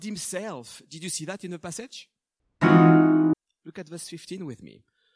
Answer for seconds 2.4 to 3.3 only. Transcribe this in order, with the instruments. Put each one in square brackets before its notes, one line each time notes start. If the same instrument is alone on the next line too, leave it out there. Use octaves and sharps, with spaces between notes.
[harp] E3 G#3 C4 D#4 F4 F#4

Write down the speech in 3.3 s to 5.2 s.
Look at verse 15 with me.